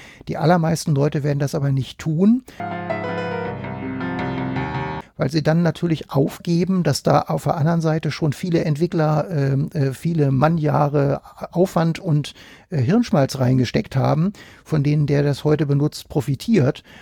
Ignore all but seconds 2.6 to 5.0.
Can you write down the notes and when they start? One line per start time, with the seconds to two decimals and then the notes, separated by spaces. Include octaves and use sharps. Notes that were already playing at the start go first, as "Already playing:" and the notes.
Already playing: G#2 F3 F5 F#5
2.71 F3 F5
2.90 G#2 E5
3.04 F3 B4
3.18 B4
3.27 G#2 A#4
3.45 C2
3.64 C2
3.82 C3
4.00 F3
4.19 C2
4.38 C2
4.56 D#2
4.74 D#2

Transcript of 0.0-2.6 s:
Die allermeisten Leute werden das aber nicht tun,